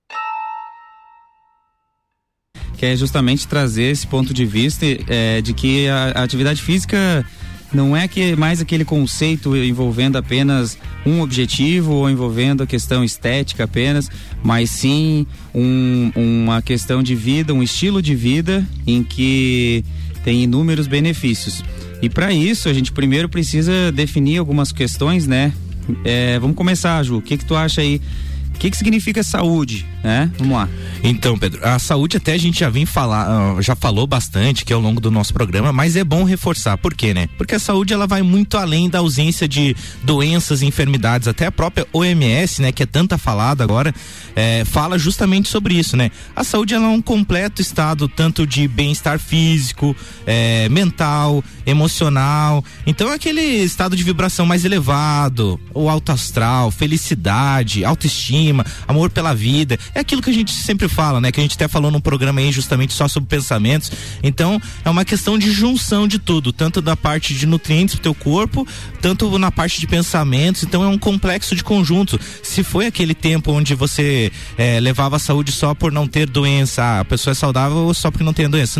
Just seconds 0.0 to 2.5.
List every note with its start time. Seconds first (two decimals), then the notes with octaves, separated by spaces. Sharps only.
0.10 A5 A#5 E6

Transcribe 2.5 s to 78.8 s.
quer justamente trazer esse ponto de vista é, de que a, a atividade física não é que mais aquele conceito envolvendo apenas um objetivo ou envolvendo a questão estética apenas, mas sim um, uma questão de vida, um estilo de vida em que tem inúmeros benefícios. E para isso, a gente primeiro precisa definir algumas questões, né? É, vamos começar, Ju. O que, que tu acha aí? Que, que significa saúde, né? Vamos lá. Então, Pedro, a saúde até a gente já vem falar, ah, já falou bastante que ao longo do nosso programa, mas é bom reforçar. Por quê, né? Porque a saúde ela vai muito além da ausência de doenças e enfermidades. Até a própria OMS, né, que é tanta falada agora, é, fala justamente sobre isso, né? A saúde ela é um completo estado tanto de bem-estar físico, é, mental, emocional. Então é aquele estado de vibração mais elevado, o alto astral, felicidade, autoestima, amor pela vida. É aquilo que a gente sempre fala, né? Que a gente até falou num programa aí justamente só sobre pensamentos. Então é uma questão de junção de tudo, tanto da parte de nutrientes pro teu corpo, tanto na parte de pensamentos. Então é um complexo de conjunto. Se foi aquele tempo onde você é, levava a saúde só por não ter doença, ah, a pessoa é saudável só porque não tem doença.